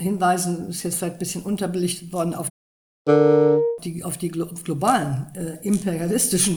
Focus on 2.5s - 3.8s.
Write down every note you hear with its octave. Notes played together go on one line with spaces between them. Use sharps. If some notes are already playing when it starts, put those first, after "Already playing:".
D3 A#4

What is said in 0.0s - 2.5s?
hinweisen, ist jetzt vielleicht ein bisschen unterbelichtet worden, auf